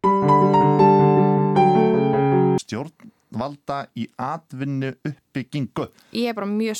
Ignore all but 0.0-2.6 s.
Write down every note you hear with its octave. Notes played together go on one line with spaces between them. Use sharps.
G3 B5
D3
B5
G3
A#5
D3
G3 A5
D3
G3
D3
F#3 G5
A3
C#3
C#3
F#3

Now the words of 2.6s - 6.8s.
stjórnvalda í atvinnu uppbyggingu Ég er bara mjög